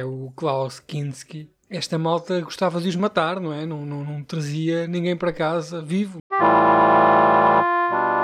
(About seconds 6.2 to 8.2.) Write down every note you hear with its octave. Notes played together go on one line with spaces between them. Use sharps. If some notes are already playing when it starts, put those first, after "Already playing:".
G4
A2 E3 G3 F4
B2 G3 D4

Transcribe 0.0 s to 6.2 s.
o Klaus Kinski, esta malta gostava de os matar, não é? Não, não, não trazia ninguém para casa vivo,